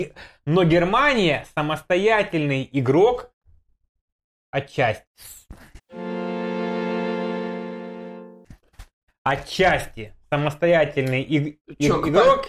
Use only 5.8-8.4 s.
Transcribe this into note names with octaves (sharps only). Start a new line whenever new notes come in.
F#3 A#3 F4 A4 C5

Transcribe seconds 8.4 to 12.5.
Отчасти самостоятельный иг- Чё, игрок.